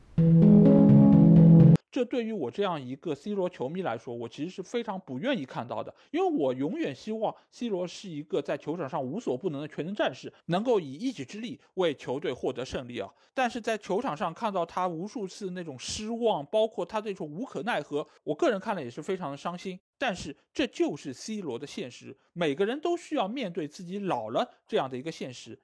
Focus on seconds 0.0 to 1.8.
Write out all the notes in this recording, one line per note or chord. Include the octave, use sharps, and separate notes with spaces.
E3
G#3
C#4
C#3
E3
E3
C#3